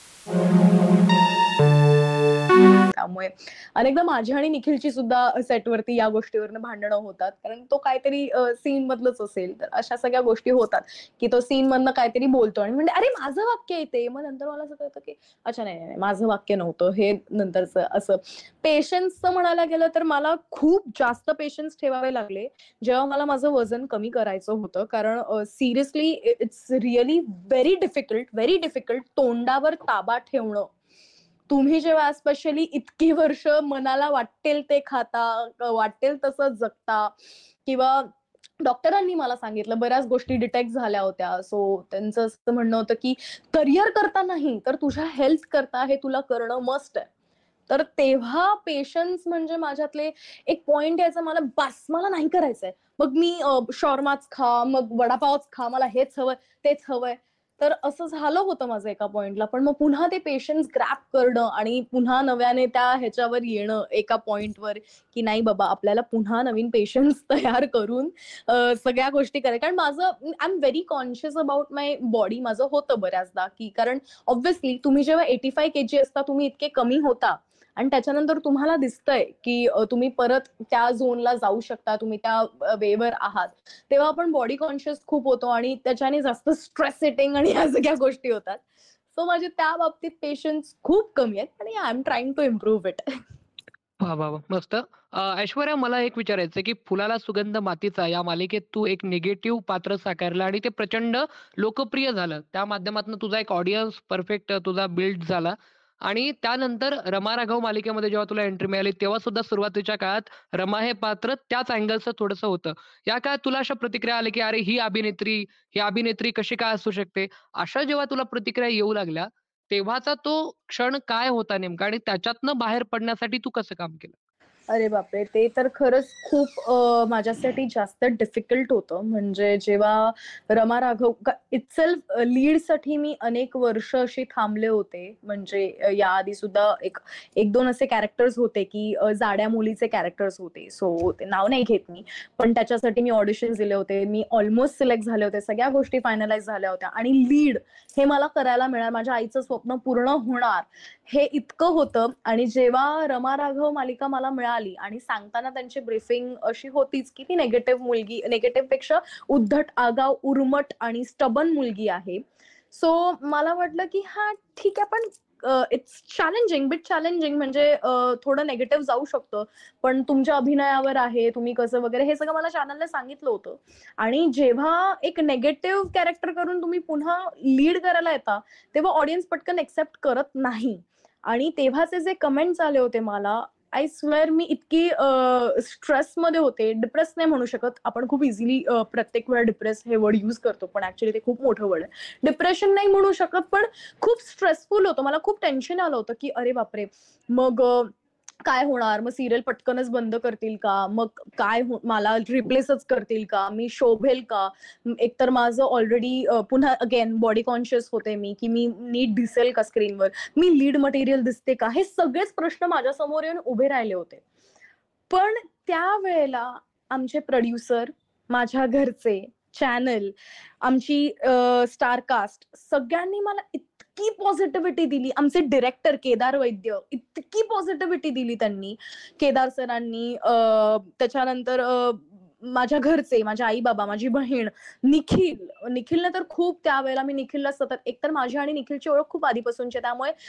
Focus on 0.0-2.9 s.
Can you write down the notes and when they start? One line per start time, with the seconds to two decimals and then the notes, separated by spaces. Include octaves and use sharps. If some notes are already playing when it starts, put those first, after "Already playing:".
0.25 F3 F#3 G#3
1.09 A5 A#5
1.59 D3 A5
2.49 G3 B3 F#4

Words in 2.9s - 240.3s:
त्यामुळे. अनेकदा माझी आणि निखिलची सुद्धा सेटवरती या गोष्टीवरनं भांडणं होतात. कारण तो काहीतरी सीन मधलंच असेल. तर अशा सगळ्या गोष्टी होतात की तो सीन मधनं काहीतरी बोलतो आणि म्हणजे अरे माझं वाक्य येते मग नंतर मला असं कळतं की अच्छा नाही नाही माझं वाक्य नव्हतं. हे नंतरचं असं. पेशन्सचं म्हणायला गेलं तर मला खूप जास्त पेशन्स ठेवावे लागले. जेव्हा मला माझं वजन कमी करायचं होतं. कारण serious seriously it's really very difficult very difficult तोंडावर ताबा ठेवणं. तुम्ही जेव्हा स्पेशली इतकी वर्ष मनाला वाटेल ते खाता वाटेल तसं जगता किंवा डॉक्टरांनी मला सांगितलं बऱ्याच गोष्टी डिटेक्ट झाल्या होत्या. सो त्यांचं असं म्हणणं होतं की करिअर करता नाही तर तुझ्या हेल्थ करता हे तुला करणं मस्ट आहे. तर तेव्हा पेशन्स म्हणजे माझ्यातले एक पॉइंट यायचं मला बस मला नाही करायचंय. मग मी शॉर्माच खा मग वडापावच खा मला हेच हवंय तेच हवंय. तर असं झालं होतं माझं एका पॉइंटला पण मग पुन्हा ते पेशन्स ग्रॅप करणं आणि पुन्हा नव्याने त्या ह्याच्यावर येणं एका पॉइंटवर की नाही बाबा आपल्याला पुन्हा नवीन पेशन्स तयार करून सगळ्या गोष्टी करायच्या. कारण माझं I am very conscious about my body माझं होतं बऱ्याचदा की कारण ऑब्व्हियसली तुम्ही जेव्हा एटी फाय के जी असता तुम्ही इतके कमी होता. आणि त्याच्यानंतर तुम्हाला दिसतंय की तुम्ही परत त्या झोनला जाऊ शकता तुम्ही त्या वेवर आहात. तेव्हा आपण बॉडी कॉन्शियस खूप होतो आणि त्याच्याने जास्त स्ट्रेस सेटिंग आणि या सगळ्या गोष्टी होतात. सो माझे त्या बाबतीत पेशन्स खूप कमी आहेत आणि I am trying to improve it वा वा मस्त. ऐश्वर्या मला एक विचारायचं की फुलाला सुगंध मातीचा या मालिकेत तू एक निगेटिव्ह पात्र साकारलं आणि ते प्रचंड लोकप्रिय झालं. त्या माध्यमातून तुझा एक ऑडियन्स परफेक्ट तुझा बिल्ड झाला. आणि त्यानंतर रमा राघव मालिकेमध्ये जेव्हा तुला एंट्री मिळाली तेव्हा सुद्धा सुरुवातीच्या काळात रमा हे पात्र त्याच अँगलचं थोडंसं होतं. या काळात तुला अशा प्रतिक्रिया आल्या की अरे ही अभिनेत्री ही अभिनेत्री कशी काय असू शकते? अशा जेव्हा तुला प्रतिक्रिया येऊ लागल्या तेव्हाचा तो क्षण काय होता नेमका आणि त्याच्यातनं बाहेर पडण्यासाठी तू कसं काम केलं? अरे बापरे ते तर खरंच खूप माझ्यासाठी जास्त डिफिकल्ट होतं. म्हणजे जेव्हा रमा राघव इटसेल्फ लीडसाठी मी अनेक वर्ष अशी थांबले होते. म्हणजे याआधी सुद्धा एक एक दोन असे कॅरेक्टर्स होते की जाड्या मुलीचे कॅरेक्टर्स होते. सो ते नाव नाही घेत मी. पण त्याच्यासाठी मी ऑडिशन दिले होते. मी ऑलमोस्ट सिलेक्ट झाले होते. सगळ्या गोष्टी फायनलाइज झाल्या होत्या. आणि लीड हे मला करायला मिळणार. माझ्या आईचं स्वप्न पूर्ण होणार. हे इतकं होतं. आणि जेव्हा रमा राघव मालिका मला मिळाली आणि सांगताना त्यांची ब्रीफिंग अशी होतीच की ती नेगेटिव्ह मुलगी नेगेटिव्हपेक्षा उद्धट आगाव उर्मट आणि स्टबन मुलगी आहे. सो मला वाटलं की हा ठीक आहे पण इट्स चॅलेंजिंग बिट चॅलेंजिंग म्हणजे थोडं नेगेटिव्ह जाऊ शकतं. पण तुमच्या अभिनयावर आहे तुम्ही कसं वगैरे हे सगळं मला चॅनलने सांगितलं होतं. आणि जेव्हा एक नेगेटिव्ह कॅरेक्टर करून तुम्ही पुन्हा लीड करायला येता तेव्हा ऑडियन्स पटकन एक्सेप्ट करत नाही. आणि तेव्हाचे जे कमेंट्स आले होते मला आय स्वेअर मी इतकी स्ट्रेसमध्ये होते डिप्रेस नाही म्हणू शकत. आपण खूप इझिली प्रत्येक वेळा डिप्रेस हे वर्ड यूज करतो पण ऍक्च्युली ते खूप मोठं वर्ड आहे. डिप्रेशन नाही म्हणू शकत पण खूप स्ट्रेसफुल होतं. मला खूप टेन्शन आलं होतं की अरे बापरे. मग uh, काय होणार? मग सिरियल पटकनच बंद करतील का? मग काय हो-, मला रिप्लेसच करतील का? मी शोभेल का? एकतर माझं ऑलरेडी पुन्हा अगेन बॉडी कॉन्शियस होते मी की मी नीट दिसेल का स्क्रीनवर मी लीड मटेरियल दिसते का? हे सगळेच प्रश्न माझ्यासमोर येऊन उभे राहिले होते. पण त्यावेळेला आमचे प्रोड्युसर माझ्या घरचे चॅनल आमची स्टार कास्ट सगळ्यांनी मला इतकी पॉझिटिव्हिटी दिली. आमचे डिरेक्टर केदार वैद्य इतकी पॉझिटिव्हिटी दिली त्यांनी. केदार सरांनी त्याच्यानंतर माझ्या घरचे माझ्या आई बाबा माझी बहीण निखिल. निखिलने तर खूप त्यावेळेला मी निखिलला सतत एकतर माझी आणि निखिलची ओळख खूप आधीपासूनची आहे, त्यामुळे